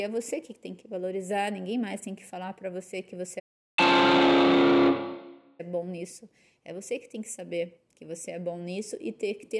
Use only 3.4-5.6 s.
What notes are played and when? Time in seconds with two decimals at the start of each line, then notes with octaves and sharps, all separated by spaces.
3.79 C#4 F4 C5 C#5 A5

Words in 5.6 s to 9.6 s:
é bom nisso. É você que tem que saber que você é bom nisso e ter que ter